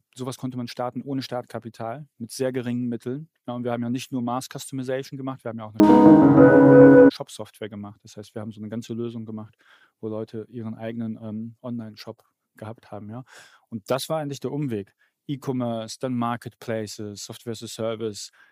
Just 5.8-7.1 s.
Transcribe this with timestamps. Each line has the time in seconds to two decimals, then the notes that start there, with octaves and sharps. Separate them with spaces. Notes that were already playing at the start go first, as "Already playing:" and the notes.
Already playing: G#3 D#4
5.89 B3
6.06 D#3
6.22 C#3
6.37 C#3 B4